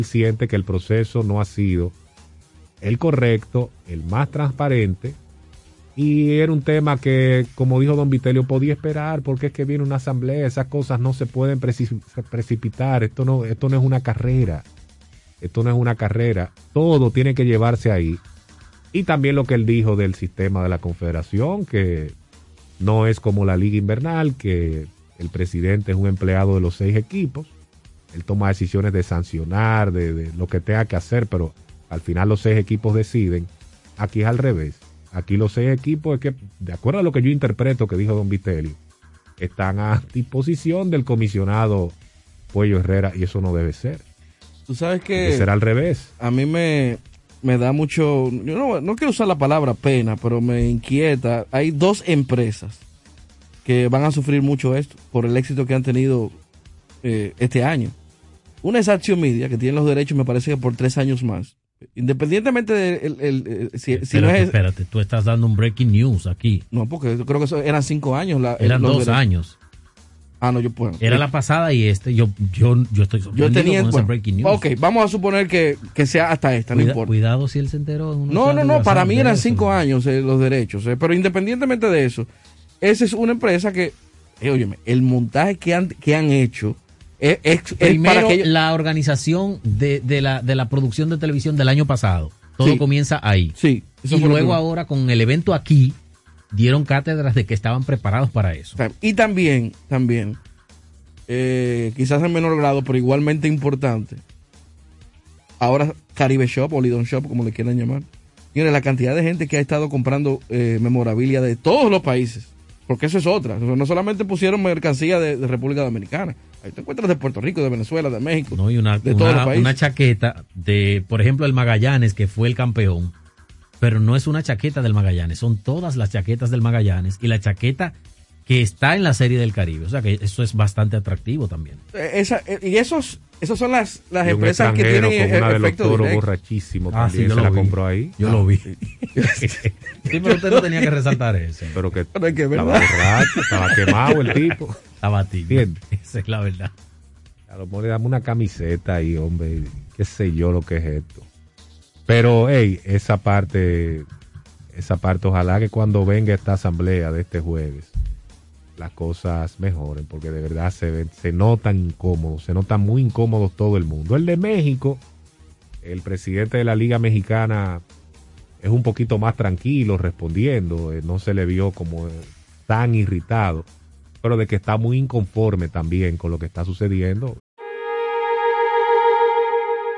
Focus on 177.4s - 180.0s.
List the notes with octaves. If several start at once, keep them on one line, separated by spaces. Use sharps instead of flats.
G#4 A#4